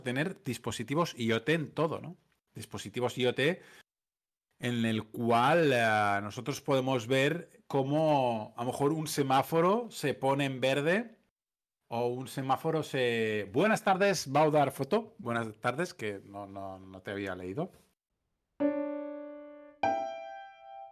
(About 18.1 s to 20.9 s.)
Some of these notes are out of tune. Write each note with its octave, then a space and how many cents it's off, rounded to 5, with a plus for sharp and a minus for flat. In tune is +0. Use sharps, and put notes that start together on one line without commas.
D4 +0 C#5 +0
E5 +10 G5 +0